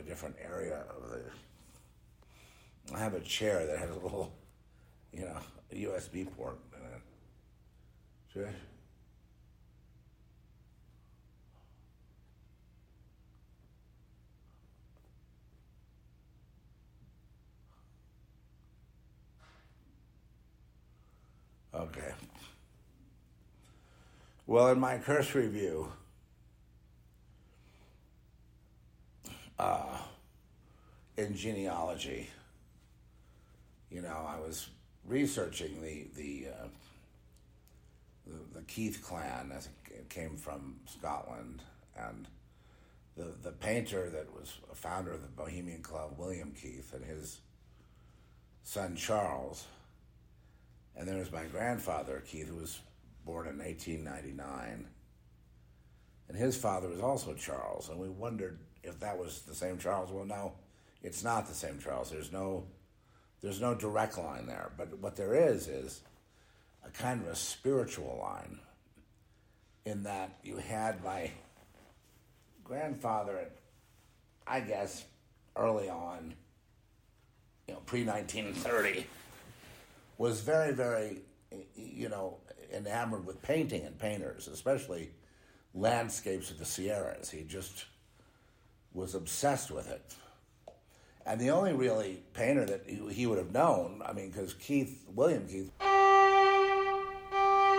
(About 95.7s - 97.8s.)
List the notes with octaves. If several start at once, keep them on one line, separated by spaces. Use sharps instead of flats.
G4
G4